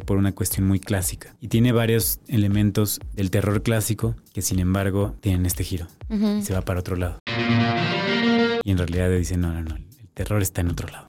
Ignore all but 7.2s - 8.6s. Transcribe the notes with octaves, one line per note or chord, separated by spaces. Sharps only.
A#2
A#2
A#2
A#2
D#3
F3
G3
A#3
A#3
A#3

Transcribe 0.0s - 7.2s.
por una cuestión muy clásica. Y tiene varios elementos del terror clásico que sin embargo tienen este giro. Y se va para otro lado.